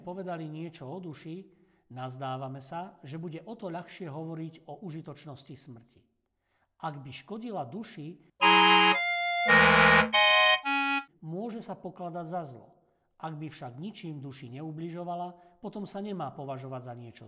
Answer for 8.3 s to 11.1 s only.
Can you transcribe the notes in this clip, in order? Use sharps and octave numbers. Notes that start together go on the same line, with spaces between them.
F#3 E4 G#4 G#5 A#5 C6
F5
D2 E3 G#3 A#4 A#6
D#5 F#5 G#5 C6
C#4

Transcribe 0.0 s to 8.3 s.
povedali niečo o duši, nazdávame sa, že bude o to ľahšie hovoriť o užitočnosti smrti. Ak by škodila duši,